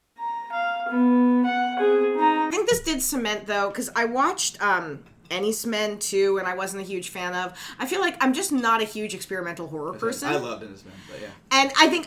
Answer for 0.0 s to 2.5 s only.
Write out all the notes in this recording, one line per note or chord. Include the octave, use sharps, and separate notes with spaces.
A#5
F5
B3
F#5
C4 G#4
D#4 A#5